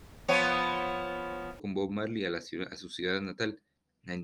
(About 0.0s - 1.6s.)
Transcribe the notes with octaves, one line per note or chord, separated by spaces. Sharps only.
F3 B3 C#5